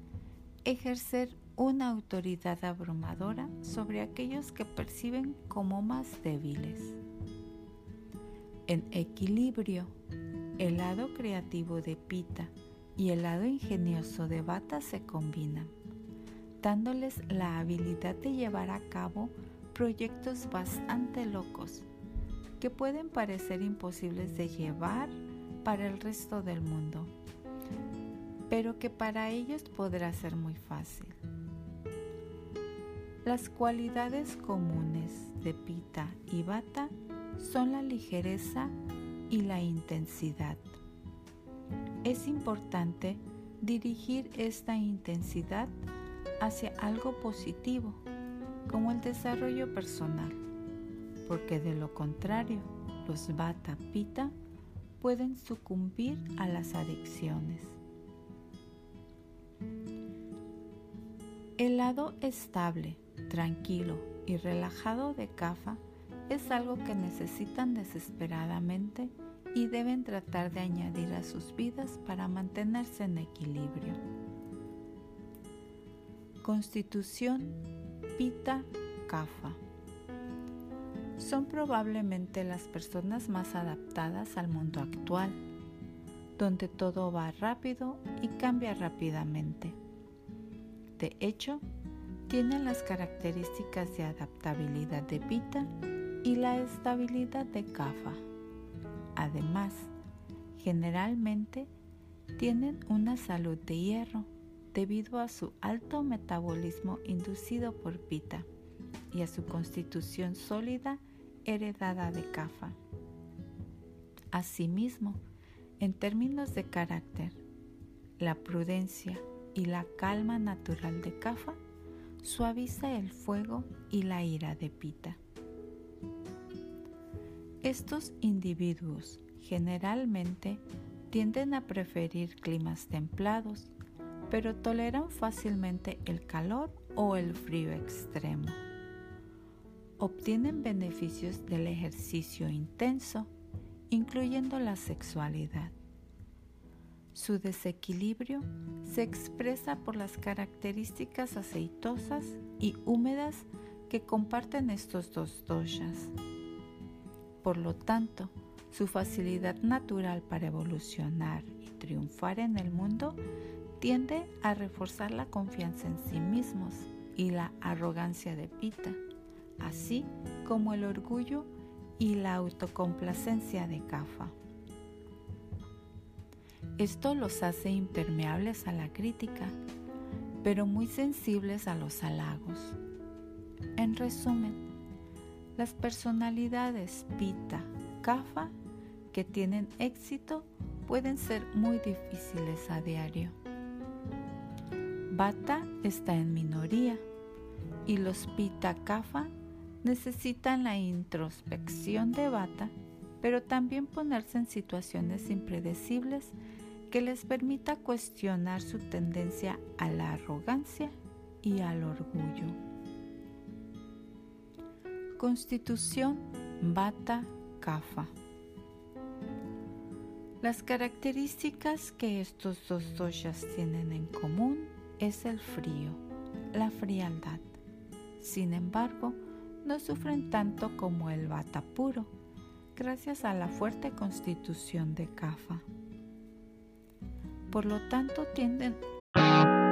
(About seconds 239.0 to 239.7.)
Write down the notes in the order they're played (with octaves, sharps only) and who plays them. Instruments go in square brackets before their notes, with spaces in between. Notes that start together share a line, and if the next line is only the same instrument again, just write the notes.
[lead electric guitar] D#3 [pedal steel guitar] F#3 B3 D#4 G#4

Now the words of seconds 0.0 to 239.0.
ejercer una autoridad abrumadora sobre aquellos que perciben como más débiles. En equilibrio, el lado creativo de Pita y el lado ingenioso de Bata se combinan, dándoles la habilidad de llevar a cabo proyectos bastante locos que pueden parecer imposibles de llevar para el resto del mundo, pero que para ellos podrá ser muy fácil. Las cualidades comunes de Pita y Bata son la ligereza y la intensidad. Es importante dirigir esta intensidad hacia algo positivo, como el desarrollo personal, porque de lo contrario, los Bata Pita pueden sucumbir a las adicciones. El lado estable tranquilo y relajado de Kafa es algo que necesitan desesperadamente y deben tratar de añadir a sus vidas para mantenerse en equilibrio. Constitución Pita Kafa son probablemente las personas más adaptadas al mundo actual, donde todo va rápido y cambia rápidamente. De hecho, tienen las características de adaptabilidad de Pita y la estabilidad de Kapha. Además, generalmente tienen una salud de hierro debido a su alto metabolismo inducido por Pita y a su constitución sólida heredada de Kapha. Asimismo, en términos de carácter, la prudencia y la calma natural de Kapha suaviza el fuego y la ira de Pita. Estos individuos generalmente tienden a preferir climas templados, pero toleran fácilmente el calor o el frío extremo. Obtienen beneficios del ejercicio intenso, incluyendo la sexualidad. Su desequilibrio se expresa por las características aceitosas y húmedas que comparten estos dos doshas. Por lo tanto, su facilidad natural para evolucionar y triunfar en el mundo tiende a reforzar la confianza en sí mismos y la arrogancia de Pita, así como el orgullo y la autocomplacencia de Kafa. Esto los hace impermeables a la crítica, pero muy sensibles a los halagos. En resumen, las personalidades Pita, Kafa que tienen éxito pueden ser muy difíciles a diario. Bata está en minoría y los Pita Kafa necesitan la introspección de Bata, pero también ponerse en situaciones impredecibles que les permita cuestionar su tendencia a la arrogancia y al orgullo. Constitución Bata Kafa. Las características que estos dos doshas tienen en común es el frío, la frialdad. Sin embargo, no sufren tanto como el Vata puro, gracias a la fuerte constitución de Kafa. Por lo tanto, tienen